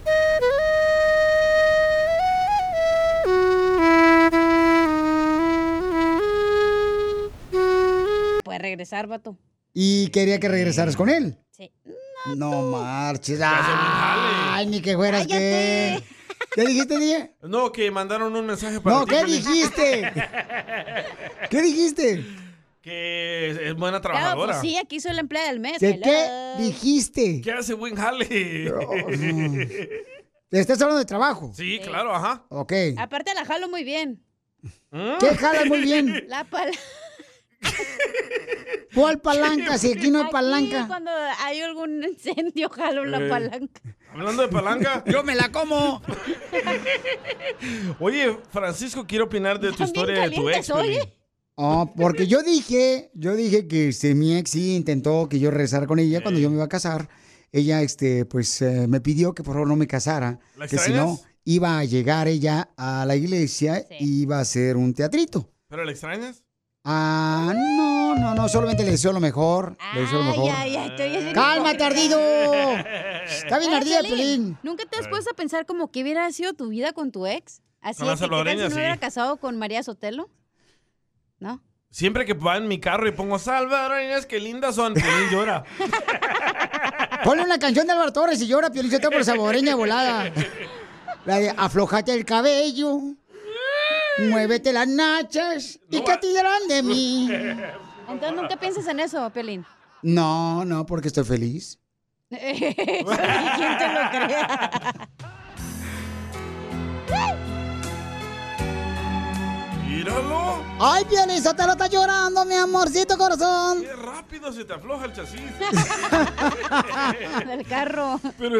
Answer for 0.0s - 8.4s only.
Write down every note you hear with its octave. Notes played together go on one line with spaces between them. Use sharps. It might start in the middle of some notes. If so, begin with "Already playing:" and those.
D#5
B4
C#5
D#5
E5
F#5
G#5
F#5
E5
F#4
E4
E4
D#4
E4
F#4
E4
G#4
F#4
G#4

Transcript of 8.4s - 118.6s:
poder regresar, vato. Y quería que regresaras con él. Sí. No marches. hace bien Ay, ni que fueras que. ¿Qué dijiste, DJ? No, que mandaron un mensaje para No, ti, ¿qué Piolín. dijiste? ¿Qué dijiste? Que es- es buena Claro, trabajadora. pues sí, aquí soy la empleada del mes. ¿Qué, hello. qué dijiste? Que hace buen jale. ¿Estás hablando de trabajo? Sí, claro, ajá. Ok. Aparte la jalo muy bien. ¿Qué jalas muy bien? La pala... ¿Cuál palanca? Si aquí no hay palanca. cuando hay algún incendio, jalo la Eh. palanca. Hablando de palanca. Yo me la como. Oye, Francisco, quiero opinar de tu historia de tu ex. Piolín. Oh, porque yo dije, yo dije que este, mi ex sí intentó que yo regresara con ella cuando yo me iba a casar. Ella, este, pues, eh, me pidió que por favor no me casara. ¿La Que si no, iba a llegar ella a la iglesia y iba a hacer un teatrito. ¿Pero le extrañas? Ah, no, no, no, solamente le deseo lo mejor. Le deseo lo mejor. Ay, ay, te oyes bien ¡Cálmate, hipócrita. ardido! Está bien ardida, Pelín. ¿Nunca te has puesto a pensar como que hubiera sido tu vida con tu ex? Así de que, ¿qué tal si salvadoreña, no sí. hubiera casado con María Sotelo? ¿No? Siempre que va en mi carro y pongo salvadoreñas, qué lindas son, Piolín llora. Ponle una canción de Álvaro Torres y llora Piolín Sotelo por saboreña volada. La de aflojate el cabello, muévete las nachas y qué te dirán de mí. Entonces nunca piensas en eso, Pelín. No, no, porque estoy feliz. ¿Quién te lo crea? Míralo. Ay, Piolín Sotelo está llorando, mi amorcito corazón. Qué rápido se te afloja el chasis. Del carro. Pero